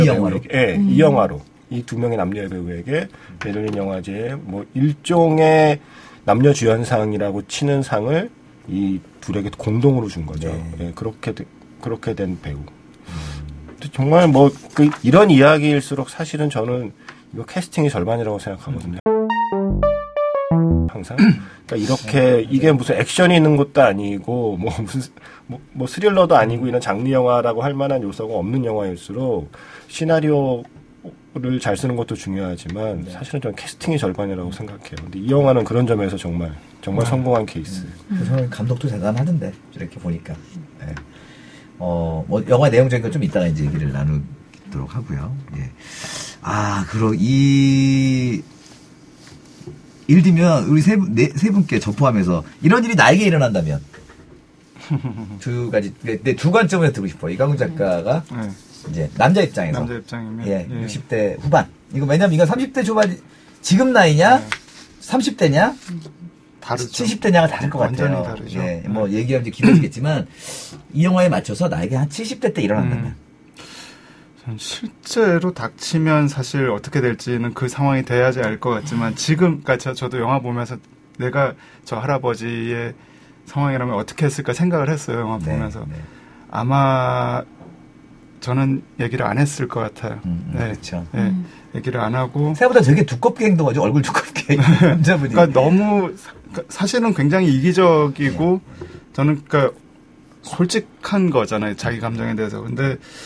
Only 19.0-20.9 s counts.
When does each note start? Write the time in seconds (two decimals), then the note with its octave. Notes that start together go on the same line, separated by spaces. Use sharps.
19.06 A3
19.30 A#5
19.52 G3
19.70 G1
19.83 D5
20.17 D5
20.35 C#5
20.51 E3
20.71 E2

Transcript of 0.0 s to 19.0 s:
이 영화로? 배우에게 예, 이 영화로 이두 명의 남녀 배우에게 베를린 영화제에 뭐 일종의 남녀 주연상이라고 치는 상을 이 둘에게 공동으로 준 거죠. 네. 예, 그렇게 되- 그렇게 된 배우. 정말 뭐그 이런 이야기일수록 사실은 저는 이거 캐스팅이 절반이라고 생각하거든요,